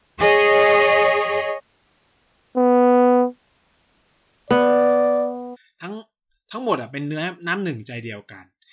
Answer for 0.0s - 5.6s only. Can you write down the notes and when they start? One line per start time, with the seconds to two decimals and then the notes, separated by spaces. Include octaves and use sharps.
0.19 G#4 C#5 D#5
2.58 B3
4.51 B3 D5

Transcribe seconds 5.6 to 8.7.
ทั้งทั้งหมดอะเป็นเนื้อน้ำหนึ่งใจเดียวกัน